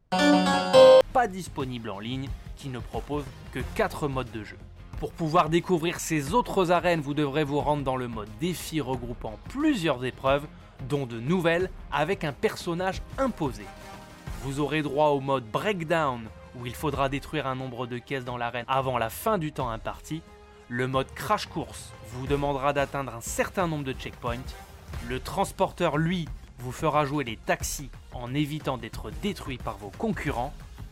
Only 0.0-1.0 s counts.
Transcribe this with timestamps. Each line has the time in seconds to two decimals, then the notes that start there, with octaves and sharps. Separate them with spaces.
0.12 F#3
0.19 D4 D5
0.33 F#3
0.46 C#4 C#5
0.53 F#3
0.74 D#3 C4 C5